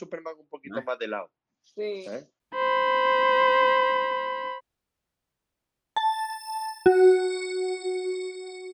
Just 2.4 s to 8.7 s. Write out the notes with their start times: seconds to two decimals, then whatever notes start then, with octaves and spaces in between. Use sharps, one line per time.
2.55 C5 B5
5.96 A5
6.86 F#4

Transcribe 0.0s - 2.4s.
Superman un poquito más de lado. Sí. ¿eh?